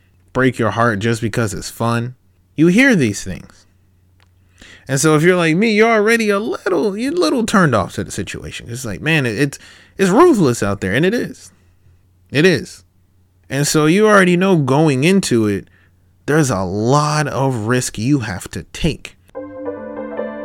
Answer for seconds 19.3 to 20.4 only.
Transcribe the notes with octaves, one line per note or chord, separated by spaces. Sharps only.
G2 C5
G2
B4 D5
A3
A3 C5
E5
A3 B4 D5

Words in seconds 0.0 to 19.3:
break your heart just because it's fun. You hear these things. And so if you're like me, you're already a little you're a little turned off to the situation. It's like, man, it's it's ruthless out there, and it is. It is. And so you already know going into it, there's a lot of risk you have to take.